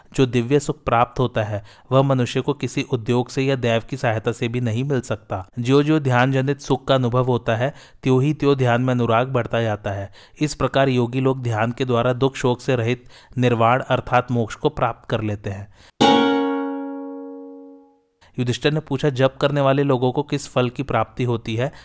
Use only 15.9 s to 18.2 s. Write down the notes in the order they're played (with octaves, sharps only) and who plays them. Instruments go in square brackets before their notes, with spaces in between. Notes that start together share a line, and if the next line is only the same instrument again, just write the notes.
[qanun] C#4 A#4 F#5 C#6